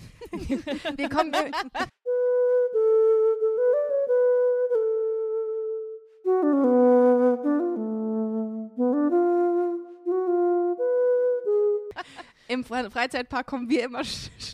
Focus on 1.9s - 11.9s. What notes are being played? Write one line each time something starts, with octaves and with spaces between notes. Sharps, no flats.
B4
A4
A4
B4
D5
C#5
B4
B4
A4
F#4
D4
C#4
B3
D4
F4
A3
B3
D4
F4
F4
F#4
F4
B4
G#4